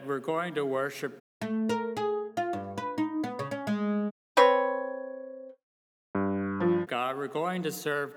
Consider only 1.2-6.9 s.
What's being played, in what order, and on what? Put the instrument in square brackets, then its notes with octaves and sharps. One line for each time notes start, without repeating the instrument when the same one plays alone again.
[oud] A3
A#4
G#4
F4
G2
B4
D#4
B3
C#3
C#4
G#3
[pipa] C4 B4 C#5
[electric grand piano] G2
[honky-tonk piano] F3